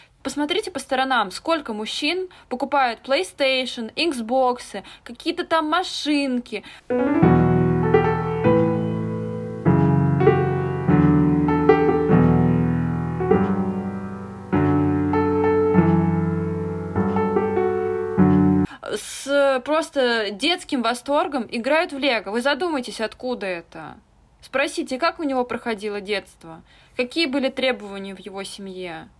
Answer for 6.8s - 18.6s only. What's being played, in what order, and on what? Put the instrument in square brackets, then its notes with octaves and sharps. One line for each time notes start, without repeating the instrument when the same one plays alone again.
[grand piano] B3
C#4
D4
E4
E2 B2 F#3 F#4
A4
G4
A4
A2 E3 B4
F#2 C#3 E3
F#4
G4
E2 D3 F#3
A4
G4
G4
E2 B2 F#3
F#4
G2 F#3 G4
F#2 D3 F#3
A4
A4
F#2 E3 A4
G2 F#3 A4
A4
G4
F#4
F#2 D3 F#3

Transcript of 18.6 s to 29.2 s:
с просто детским восторгом играют в Лего. Вы задумайтесь, откуда это? Спросите, как у него проходило детство? Какие были требования в его семье?